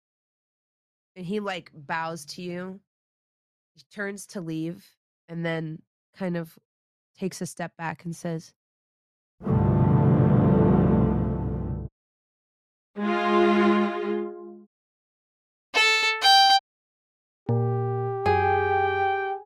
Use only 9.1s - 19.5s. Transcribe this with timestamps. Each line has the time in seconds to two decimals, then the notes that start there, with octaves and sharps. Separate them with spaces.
9.43 C2 G2 B2 D3 F3 A3
13.00 G#3 F4
15.74 A4
16.22 G5
17.49 A#2 G4
18.26 F#2 G#4 G5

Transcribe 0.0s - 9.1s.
And he like bows to you. He turns to leave and then kind of takes a step back and says,